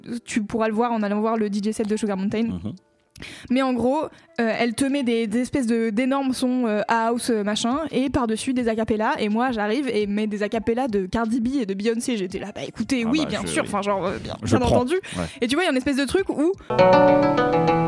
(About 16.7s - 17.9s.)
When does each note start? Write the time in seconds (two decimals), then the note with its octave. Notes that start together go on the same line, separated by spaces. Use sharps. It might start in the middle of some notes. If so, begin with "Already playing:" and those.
Already playing: B2 A3
16.79 F#3
16.93 D4
17.08 D3
17.22 E4
17.37 B3
17.53 E3
17.67 E3